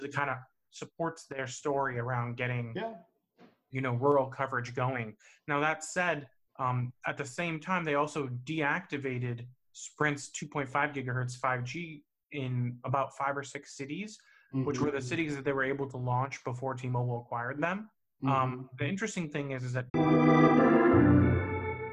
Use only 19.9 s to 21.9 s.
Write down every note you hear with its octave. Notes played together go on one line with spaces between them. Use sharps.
D#3 B3 E4 G4 D6
A#3 C4 E4 F4
F#2 B2 D4
A4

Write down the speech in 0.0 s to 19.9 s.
it kind of supports their story around getting yeah. you know rural coverage going. Now that said, um, at the same time they also deactivated Sprint's 2.5 gigahertz 5G in about five or six cities, mm-hmm. which were the cities that they were able to launch before T-Mobile acquired them. Mm-hmm. Um, the interesting thing is, is that